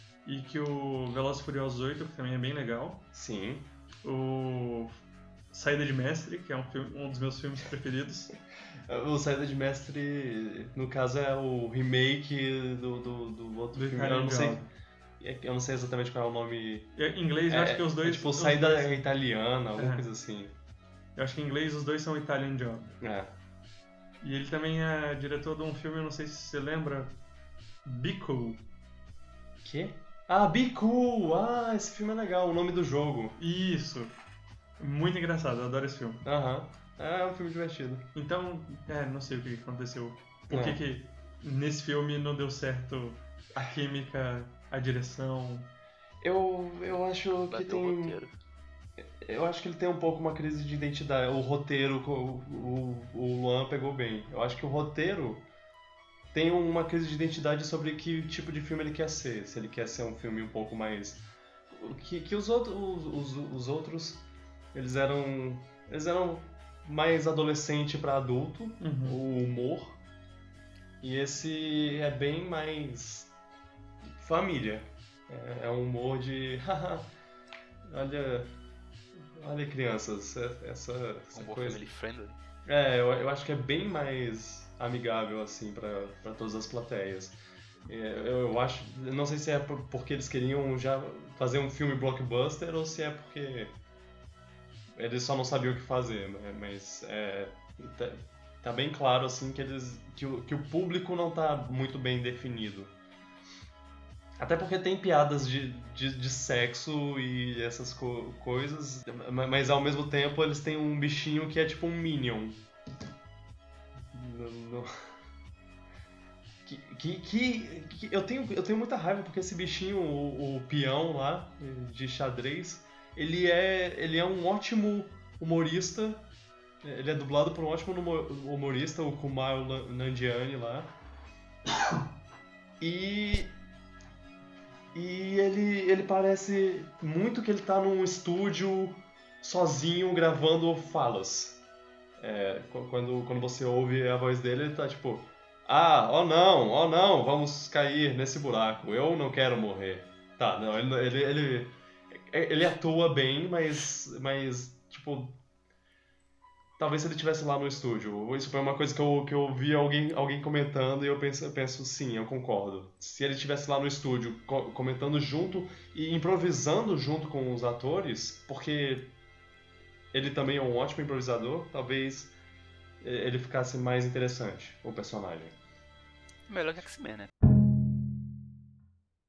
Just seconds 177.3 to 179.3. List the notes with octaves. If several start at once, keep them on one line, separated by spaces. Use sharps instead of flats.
F2 C3 G#3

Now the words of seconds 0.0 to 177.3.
e que o Velozes e Furiosos 8, que também é bem legal. Sim. O Saída de Mestre, que é um, filme- um dos meus filmes preferidos. O Saída de Mestre, no caso, é o remake do, do, do outro Do filme. Eu não, sei. Eu não sei exatamente qual é o nome. Em inglês, eu é, acho que os dois. é tipo, Saída dois- Italiana, alguma É. coisa assim. Eu acho que em inglês os dois são Italian Job. É. E ele também é diretor de um filme, eu não sei se você lembra, Bico. Quê? Ah, Be Cool! Ah, esse filme é legal, o nome do jogo. Isso. Muito engraçado, eu adoro esse filme. Aham. É um filme divertido. Então, é, não sei o que aconteceu. Por que É. que nesse filme não deu certo a química, a direção. Eu, eu acho que Bateu o tem. roteiro. Eu acho que ele tem um pouco uma crise de identidade. O roteiro, o, o, o Luan pegou bem. Eu acho que o roteiro tem uma crise de identidade sobre que tipo de filme ele quer ser. Se ele quer ser um filme um pouco mais. Que, que os, outros, os, os outros. Eles eram. Eles eram mais adolescente para adulto, Uhum. o humor. E esse é bem mais. Família. É, é um humor de. olha. Olha, crianças, essa, essa bom coisa. family friendly. É, eu, eu acho que é bem mais amigável, assim, pra todas as plateias. É, Eu, eu acho. Não sei se é por- porque eles queriam já fazer um filme blockbuster ou se é porque eles só não sabiam o que fazer, né? Mas é, tá, tá bem claro, assim, que, eles, que, o, que o público não tá muito bem definido. Até porque tem piadas de, de, de sexo e essas co- coisas, ma- mas ao mesmo tempo eles têm um bichinho que é tipo um Minion. No- no- Que, que, que- que eu, tenho, eu tenho muita raiva porque esse bichinho, o, o peão lá, de xadrez, ele é, ele é um ótimo humorista. Ele é dublado por um ótimo humo- humorista, o Kumar Nandiani lá. E. E ele, ele parece muito que ele tá num estúdio sozinho gravando falas. É, qu- quando, quando você ouve a voz dele, ele tá tipo: Ah, oh não, oh não, vamos cair nesse buraco, eu não quero morrer. Tá, não, ele, ele, ele, ele atua bem, mas, mas tipo, talvez se ele estivesse lá no estúdio. Isso foi uma coisa que eu, que eu vi alguém, alguém comentando e eu penso, eu penso, sim, eu concordo. Se ele estivesse lá no estúdio co- comentando junto e improvisando junto com os atores, porque ele também é um ótimo improvisador, talvez eh, ele ficasse mais interessante, o personagem. Melhor que X-Men, né?